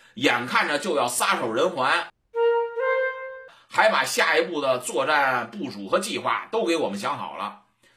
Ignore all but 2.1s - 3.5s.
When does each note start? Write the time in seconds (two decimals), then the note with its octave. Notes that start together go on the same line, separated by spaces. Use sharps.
2.34 A#4
2.75 A#4
2.79 C5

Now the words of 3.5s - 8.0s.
还把下一步的作战部署和计划都给我们想好了。